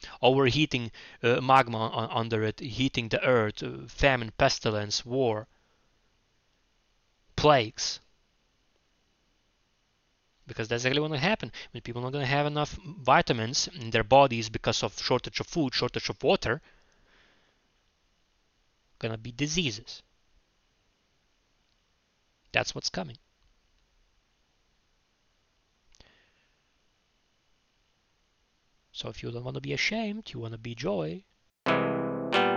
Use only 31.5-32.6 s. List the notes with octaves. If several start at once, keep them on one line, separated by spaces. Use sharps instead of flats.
C2 C3 E3 G#3
A#2 G3 B3